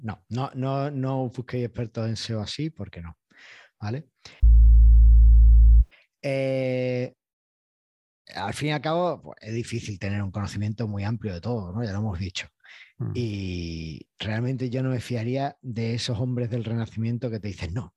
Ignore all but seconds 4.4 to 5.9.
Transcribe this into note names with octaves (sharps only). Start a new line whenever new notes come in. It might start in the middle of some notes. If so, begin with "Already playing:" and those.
A1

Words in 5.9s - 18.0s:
Eh, al fin y al cabo, pues, es difícil tener un conocimiento muy amplio de todo, ¿no? Ya lo hemos dicho. Mm. Y realmente yo no me fiaría de esos hombres del renacimiento que te dicen, no,